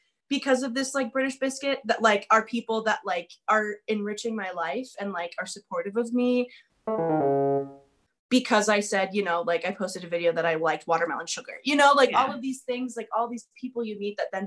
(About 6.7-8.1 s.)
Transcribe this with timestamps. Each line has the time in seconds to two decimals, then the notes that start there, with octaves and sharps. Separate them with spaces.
6.87 A3
6.98 E3
7.09 D#3
7.20 C#3